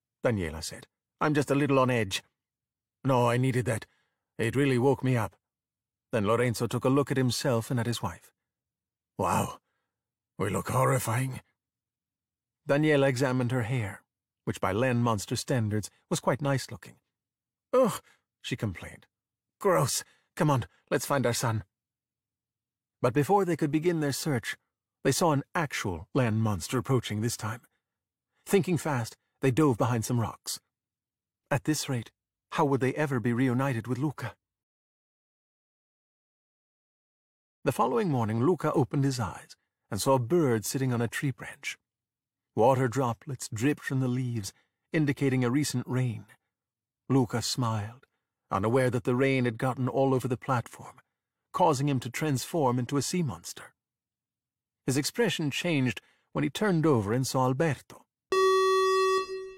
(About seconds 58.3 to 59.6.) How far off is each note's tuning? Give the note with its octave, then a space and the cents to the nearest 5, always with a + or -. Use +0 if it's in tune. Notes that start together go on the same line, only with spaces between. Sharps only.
F#4 +45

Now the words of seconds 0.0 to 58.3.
Daniela said. I'm just a little on edge. No, I needed that. It really woke me up. Then Lorenzo took a look at himself and at his wife. Wow, we look horrifying. Daniela examined her hair, which by land monster standards was quite nice looking. Ugh, she complained. Gross. Come on, let's find our son. But before they could begin their search, they saw an actual land monster approaching this time. Thinking fast, they dove behind some rocks. At this rate, how would they ever be reunited with Luca? The following morning, Luca opened his eyes and saw a bird sitting on a tree branch. Water droplets dripped from the leaves, indicating a recent rain. Luca smiled, unaware that the rain had gotten all over the platform, causing him to transform into a sea monster. His expression changed when he turned over and saw Alberto,